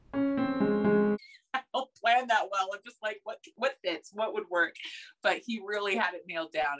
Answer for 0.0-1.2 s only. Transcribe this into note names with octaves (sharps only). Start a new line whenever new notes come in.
C#4
C4
G#3
G#3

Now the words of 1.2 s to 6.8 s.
I don't plan that well. I'm just like, what what fits, what would work. But he really had it nailed down.